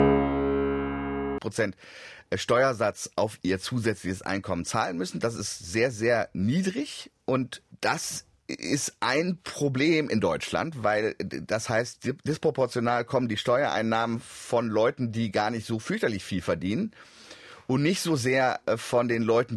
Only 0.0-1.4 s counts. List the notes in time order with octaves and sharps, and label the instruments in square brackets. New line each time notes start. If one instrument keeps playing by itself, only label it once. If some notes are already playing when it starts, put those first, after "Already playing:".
Already playing: [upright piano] C#2 C#3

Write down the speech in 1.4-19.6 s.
Prozent äh, Steuersatz auf ihr zusätzliches Einkommen zahlen müssen. Das ist sehr, sehr niedrig und das ist ein Problem in Deutschland, weil das heißt, disproportional kommen die Steuereinnahmen von Leuten, die gar nicht so fürchterlich viel verdienen und nicht so sehr äh, von den Leuten,